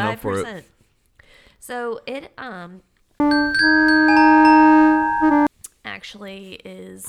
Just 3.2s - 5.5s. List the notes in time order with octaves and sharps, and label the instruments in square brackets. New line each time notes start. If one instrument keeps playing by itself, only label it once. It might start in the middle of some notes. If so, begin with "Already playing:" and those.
Already playing: [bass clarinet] D4
[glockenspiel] G6
G6
[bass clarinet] D#4 [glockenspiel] G#6
[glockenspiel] G6
G#5
A#5
A#5
[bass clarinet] D#4
D4